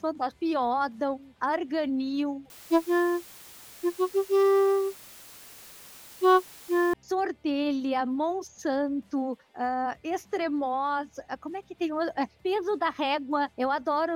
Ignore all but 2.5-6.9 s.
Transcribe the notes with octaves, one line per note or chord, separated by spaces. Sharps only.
E4
F4
F4
F#4
G4
G4
F#4
F4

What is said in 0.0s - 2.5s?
fantástico, Piódão, Arganil,